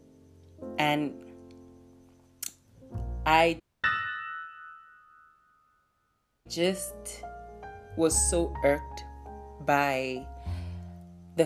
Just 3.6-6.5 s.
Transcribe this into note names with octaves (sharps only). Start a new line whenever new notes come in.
D#6 E6 F#6 A6 A#6 E7